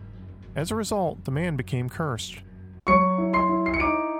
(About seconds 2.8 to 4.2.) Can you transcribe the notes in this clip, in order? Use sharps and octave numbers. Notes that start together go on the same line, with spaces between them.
F#3 C#6 C#7
E4
C6 C7
E4
C7
C#7
D#4 D6 D7